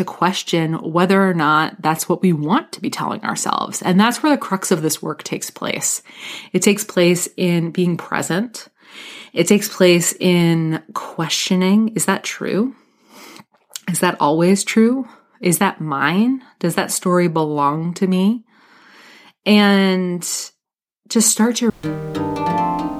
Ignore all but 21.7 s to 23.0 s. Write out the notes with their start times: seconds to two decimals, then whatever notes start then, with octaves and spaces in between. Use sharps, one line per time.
21.83 D#3 G3
22.15 G2 D#4
22.36 D4
22.46 F3 A3
22.58 C4
22.79 D#4